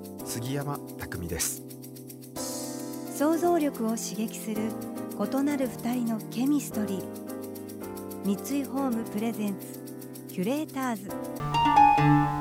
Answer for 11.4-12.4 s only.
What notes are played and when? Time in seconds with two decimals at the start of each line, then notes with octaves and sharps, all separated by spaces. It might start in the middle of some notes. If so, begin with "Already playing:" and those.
Already playing: D3 A#3
11.54 A#5
11.65 D4
11.76 G#5
11.98 D3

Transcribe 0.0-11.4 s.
杉山。匠です。想像力を刺激する異なる二人のケミストリー。三井ホームプレゼンツキュレーターズ。